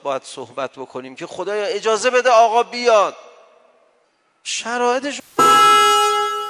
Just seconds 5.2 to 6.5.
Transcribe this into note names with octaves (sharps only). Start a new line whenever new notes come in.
G#4 E6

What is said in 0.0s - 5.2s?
باید صحبت بکنیم که خدایا اجازه بده آقا بیاد؟ شرایطش